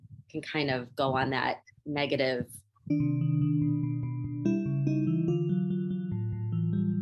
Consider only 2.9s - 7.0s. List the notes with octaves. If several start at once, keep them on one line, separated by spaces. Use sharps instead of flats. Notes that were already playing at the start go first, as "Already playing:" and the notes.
Already playing: D#3 D4
C3
D#3
D#3
B2
B2
B2
B2
G3 E4
C#3
G3 D#4
E3
D3 F4
F#3
F#3
F#3
A2
A2
E3
G3